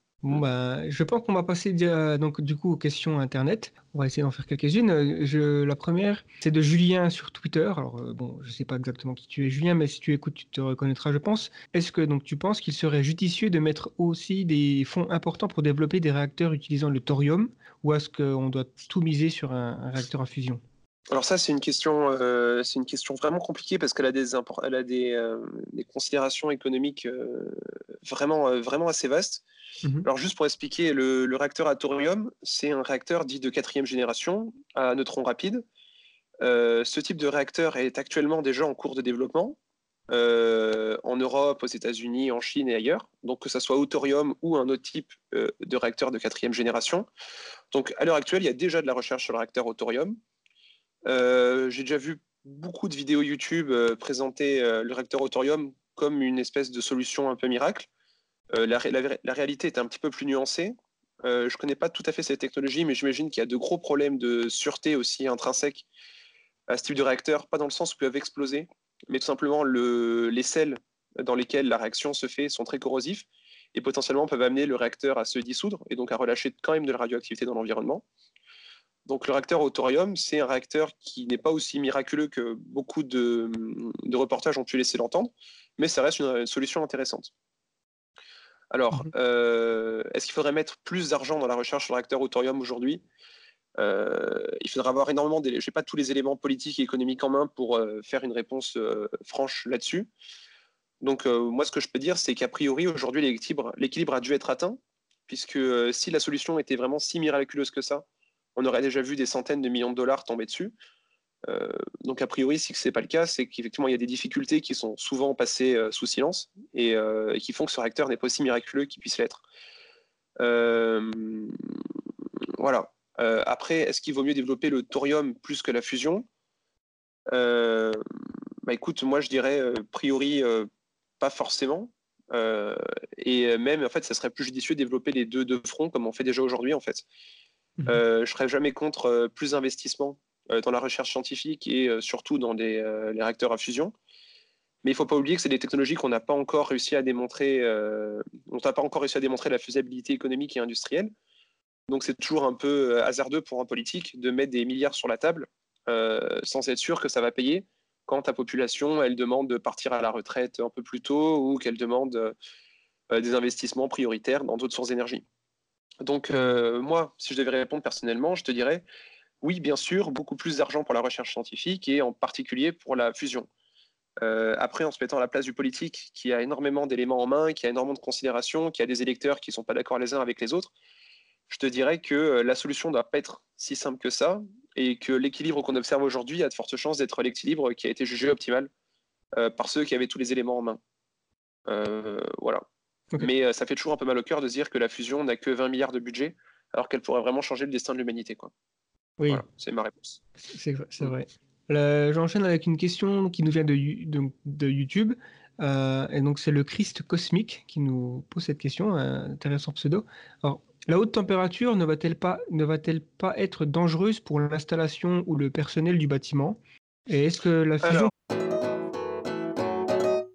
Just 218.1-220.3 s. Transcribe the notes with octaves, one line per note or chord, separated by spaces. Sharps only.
F#2 E3 A3 E5
E5
D#5
F#2 E3 A3
F#2 E3 A3
F#2 E3 A3 E5
F#2 F#3 A3
F#2 F#3 A3 D#5
E5
D#5